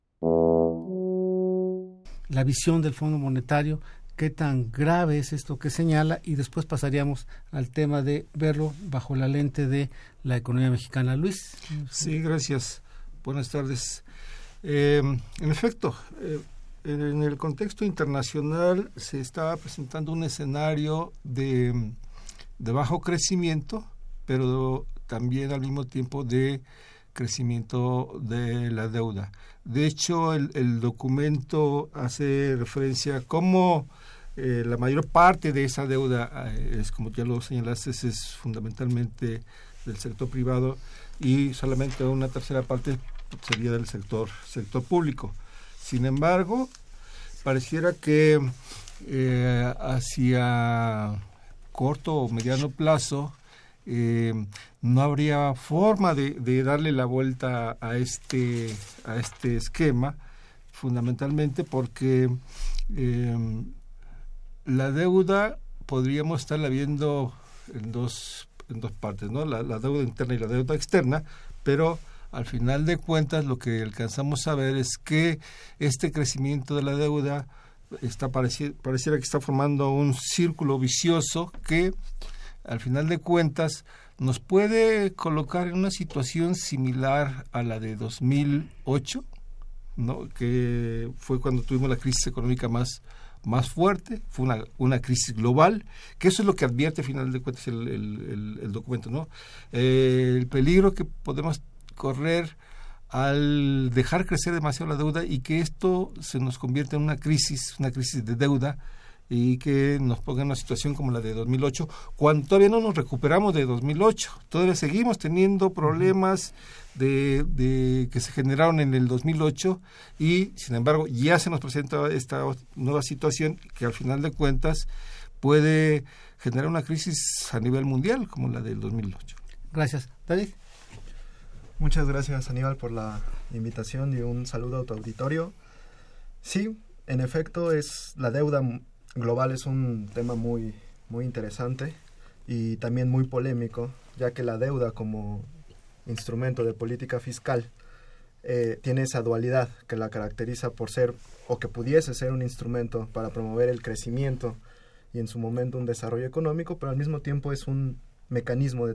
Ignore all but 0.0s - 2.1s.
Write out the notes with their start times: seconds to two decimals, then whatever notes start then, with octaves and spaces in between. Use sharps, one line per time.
0.23 E2
0.86 F#3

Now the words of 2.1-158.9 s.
la visión del Fondo Monetario qué tan grave es esto que señala y después pasaríamos al tema de verlo bajo la lente de la economía mexicana. Luis. Sí, gracias. Buenas tardes. Eh, en efecto, eh, en el contexto internacional se está presentando un escenario de, de bajo crecimiento, pero también al mismo tiempo de crecimiento de la deuda. De hecho, el, el documento hace referencia a cómo eh, la mayor parte de esa deuda eh, es, como ya lo señalaste, es fundamentalmente del sector privado y solamente una tercera parte sería del sector, sector público. Sin embargo, pareciera que eh, hacia corto o mediano plazo no habría forma de, darle la vuelta a este, a este esquema, fundamentalmente porque la deuda podríamos estarla viendo en dos, en dos partes, ¿no? La, deuda interna y la deuda externa, pero al final de cuentas lo que alcanzamos a ver es que este crecimiento de la deuda está pareciera, pareciera que está formando un círculo vicioso que al final de cuentas nos puede colocar en una situación similar a la de 2008, ¿no? que fue cuando tuvimos la crisis económica más más fuerte, fue una, una crisis global, que eso es lo que advierte al final de cuentas el, el, documento, ¿no? Eh, el peligro que podemos correr al dejar crecer demasiado la deuda y que esto se nos convierte en una crisis, una crisis de deuda y que nos ponga en una situación como la de 2008, cuando todavía no nos recuperamos de 2008, todavía seguimos teniendo problemas de, de, que se generaron en el 2008 y sin embargo ya se nos presenta esta nueva situación que al final de cuentas puede generar una crisis a nivel mundial como la del 2008. Gracias. David. Muchas gracias Aníbal por la invitación y un saludo a tu auditorio. Sí, en efecto es la deuda global es un tema muy muy interesante y también muy polémico, ya que la deuda como instrumento de política fiscal, eh, tiene esa dualidad que la caracteriza por ser o que pudiese ser un instrumento para promover el crecimiento y en su momento un desarrollo económico, pero al mismo tiempo es un mecanismo de